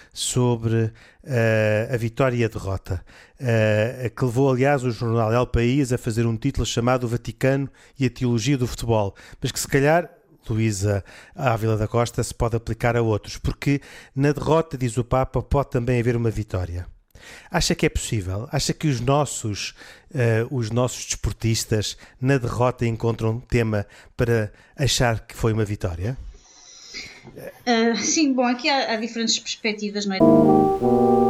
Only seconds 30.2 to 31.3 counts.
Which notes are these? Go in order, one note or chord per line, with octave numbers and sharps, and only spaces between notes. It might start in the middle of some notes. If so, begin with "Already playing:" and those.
Already playing: G#2 D#3 A#3 E4
G4
B2 A#3 G4